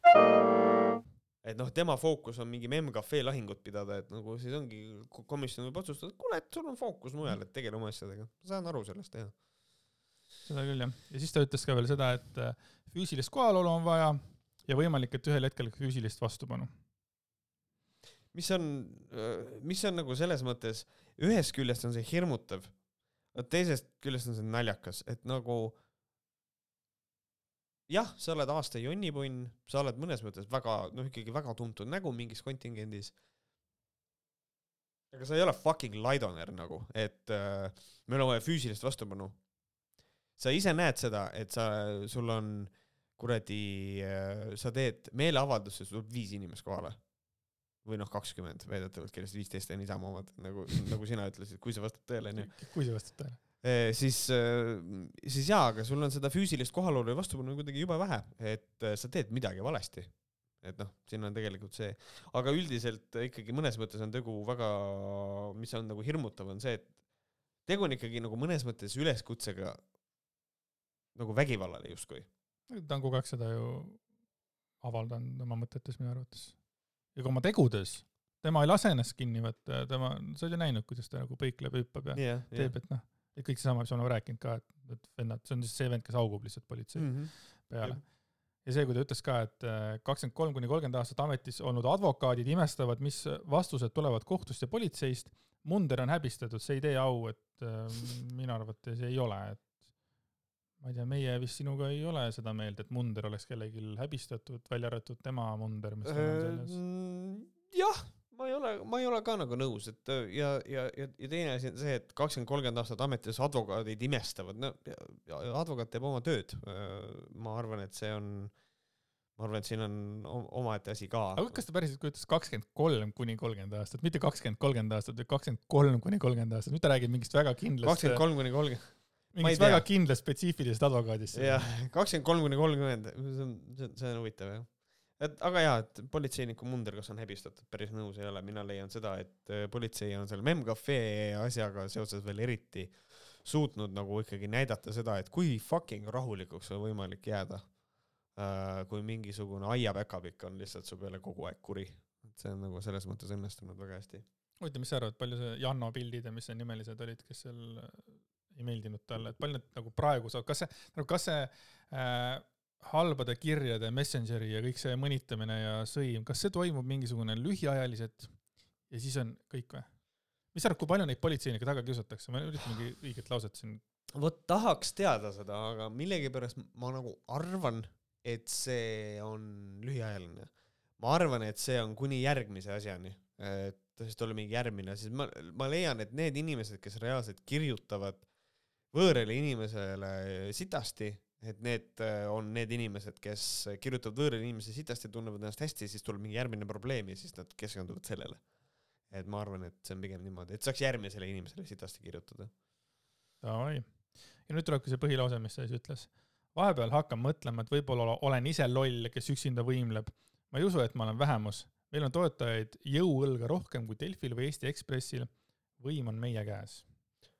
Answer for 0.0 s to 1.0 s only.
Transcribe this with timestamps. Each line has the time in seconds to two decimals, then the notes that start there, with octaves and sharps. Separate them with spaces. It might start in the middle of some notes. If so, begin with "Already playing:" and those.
0.05 F5
0.14 A2 G3 A#3 D#5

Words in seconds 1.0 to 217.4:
-hmm et noh, tema fookus on mingi MEM-cafe lahingut pidada, et nagu siis ongi, komisjon võib otsustada, et kuule, et sul on fookus mujal, et tegele oma asjadega. saan aru sellest, jah. seda küll jah, ja siis ta ütles ka veel seda, et äh, füüsilist kohalolu on vaja ja võimalik, et ühel hetkel füüsilist vastupanu. Mis on, mis on nagu selles mõttes, ühest küljest on see hirmutav, teisest küljest on see naljakas, et nagu jah, sa oled aasta jonnipunn, sa oled mõnes mõttes väga, noh ikkagi väga tuntud nägu mingis kontingendis. aga sa ei ole fucking Laidoner nagu, et äh, meil on vaja füüsilist vastupanu. sa ise näed seda, et sa, sul on kuradi, sa teed meeleavalduse, sul tuleb viis inimest kohale või noh, kakskümmend väidetavalt, kellest viisteist on Isamaa omad, nagu, nagu sina ütlesid, kui see vastab tõele, onju. kui see vastab tõele. siis, siis jaa, aga sul on seda füüsilist kohalolu ja vastupanu kuidagi jube vähe, et äh, sa teed midagi valesti. et noh, siin on tegelikult see, aga üldiselt ikkagi mõnes mõttes on tegu väga, mis on nagu hirmutav, on see, et tegu on ikkagi nagu mõnes mõttes üleskutsega nagu vägivallale justkui. ta on kogu aeg seda ju avaldanud oma mõtetes minu arvates. Ja ka oma tegudes. tema ei lase ennast kinni võtta ja tema, sa oled ju näinud, kuidas ta nagu põikleb, hüppab ja jah, teeb, et noh, et kõik seesama, mis me oleme rääkinud ka, et, et vennad, see on siis see vend, kes haugub lihtsalt politsei mm. Mhm. peale. ja see, kui ta ütles ka, et äh, kakskümmend kolm kuni kolmkümmend aastat ametis olnud advokaadid imestavad, mis vastused tulevad kohtust ja politseist. Munder on häbistatud, see ei tee au, et äh, minu arvates ei ole, et ma ei tea, meie vist sinuga ei ole seda meelt, et Munder oleks kellelgi häbistatud, välja arvatud tema Munder, mis tal on seljas. Jah, ma ei ole, ma ei ole ka nagu nõus, et ja, ja, ja, ja teine asi on see, et kakskümmend, kolmkümmend aastat ametis advokaadid imestavad, no advokaat teeb oma tööd. ma arvan, et see on, ma arvan, et siin on omaette asi ka. aga kas ta päriselt kujutas kakskümmend kolm kuni kolmkümmend aastat, mitte kakskümmend, kolmkümmend aastat, vaid kakskümmend kolm kuni kolmkümmend aastat, nüüd ta räägib mingist väga kindlast, kakskümmend kolm kuni kolmkümmend, mingist väga kindlast spetsiifilisest advokaadist. jah, kakskümmend kolm kuni kolmkümmend, see on, see on, see on huvitav jah. Et aga jaa, et politseiniku munder, kas on häbistatud, päris nõus ei ole, mina leian seda, et äh, politsei on selle MEM-cafe asjaga seoses veel eriti suutnud nagu ikkagi näidata seda, et kui fucking rahulikuks on võimalik jääda. kui mingisugune aiapäkapikk on lihtsalt su peale kogu aeg kuri, et see on nagu selles mõttes õnnestunud väga hästi. huvitav, mis sa arvad, palju see Janno pildid ja mis need nimelised olid, kes seal äh, ei meeldinud talle, et palju need nagu praegu saavad, kas see, nagu kas see äh, halbade kirjade, Messengeri ja kõik see mõnitamine ja sõim, kas see toimub mingisugune lühiajaliselt ja siis on kõik või? mis sa arvad, kui palju neid politseinikke taga kiusatakse, ma üritan mingi õiget lauset siin, vot tahaks teada seda, aga millegipärast ma nagu arvan, et see on lühiajaline. ma arvan, et see on kuni järgmise asjani, et siis tuleb mingi järgmine, siis ma, ma leian, et need inimesed, kes reaalselt kirjutavad võõrale inimesele sitasti, et need äh, on need inimesed, kes kirjutavad võõrale inimesele sitasti, tunnevad ennast hästi, siis tuleb mingi järgmine probleem ja siis nad keskenduvad sellele. et ma arvan, et see on pigem niimoodi, et saaks järgmisele inimesele sitasti kirjutada. davai. ja nüüd tulebki see põhilause, mis ta siis ütles. vahepeal hakkan mõtlema, et võib-olla olen ise loll, kes üksinda võimleb. ma ei usu, et ma olen vähemus. meil on toetajaid jõuõlga rohkem kui Delfil või Eesti Ekspressil. võim on meie käes.